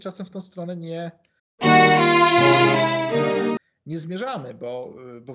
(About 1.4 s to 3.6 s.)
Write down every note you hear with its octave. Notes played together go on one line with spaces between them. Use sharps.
D#3 G3 A#3 F#4
F4
C3 D#3 G#3 C#4
E4
D3 G3 A#3 D#4